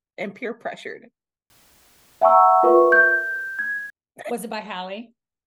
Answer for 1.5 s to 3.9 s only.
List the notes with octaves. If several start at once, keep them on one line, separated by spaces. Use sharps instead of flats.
E5 F#5 G#5 A#5 C#6 E6
F4 A#4 B4 E5 C#6
G6
G#6